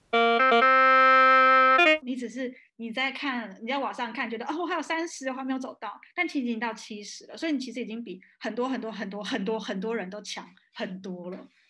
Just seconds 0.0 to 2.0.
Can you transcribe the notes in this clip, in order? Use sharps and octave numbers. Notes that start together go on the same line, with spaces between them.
A#3
C4
A#3
C4
F4
D#4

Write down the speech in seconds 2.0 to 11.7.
你只是你在看，你在网上看，觉得哦，我还有三十，我还没有走到，但其实已经到七十了。所以你其实已经比很多很多很多很多很多人都强很多了。